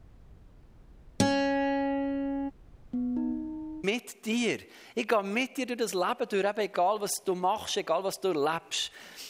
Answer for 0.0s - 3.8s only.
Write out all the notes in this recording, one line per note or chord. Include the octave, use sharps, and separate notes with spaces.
C#4
B3
D#4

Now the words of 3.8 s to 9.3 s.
mit dir. Ich gehe mit dir durch das Leben durch, egal was du machst, egal was du erlebst.